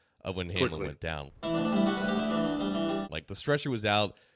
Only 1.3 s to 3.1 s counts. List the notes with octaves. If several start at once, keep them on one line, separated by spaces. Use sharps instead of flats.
E3 E4
D4
D2
D4
G3 E4
G3 F#4
D2 B4
G4
D2 E4
E3 D4
D2
G3
E3
G3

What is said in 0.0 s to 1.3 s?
of when Hamlin Quickly. went down.